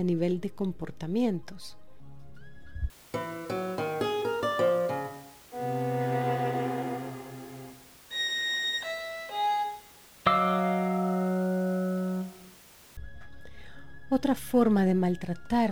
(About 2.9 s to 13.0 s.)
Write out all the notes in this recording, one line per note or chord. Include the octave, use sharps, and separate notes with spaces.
E3
F#3
D#3
G#4
A#4
D5
F3
C#3
C3 B3 F4 G#4
A#6
E5
G#4
F#3 D#5 F5 D6 E6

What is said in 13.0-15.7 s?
Otra forma de maltratar,